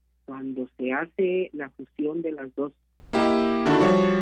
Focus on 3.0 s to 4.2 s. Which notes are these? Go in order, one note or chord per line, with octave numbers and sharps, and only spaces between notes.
A#3 E4 G4 D#5
D3 D#3 D4 E4 F#4
F3 G3 F#4 C#5